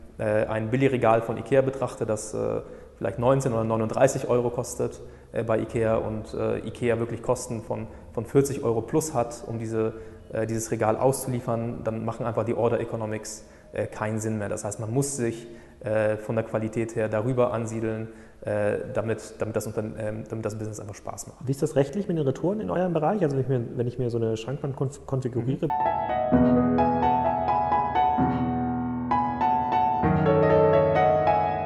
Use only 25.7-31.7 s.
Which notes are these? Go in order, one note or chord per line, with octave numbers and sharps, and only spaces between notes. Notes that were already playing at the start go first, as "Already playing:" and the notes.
Already playing: F#5 A5
A5
E5 G#5
D#5 F#5
E2 B2 B4 D#5
G#4 B4
E5 G#5
F#5 A5
E5 G#5
G#5 B5
G#5 B5
F#5 A5
E2 B2
G#5 B5
F#5 A5
F#5 A5
F#2 D#3
A4 C#5
D#5
A4 C#5
C#5 E5
D#5 F#5
E5 G#5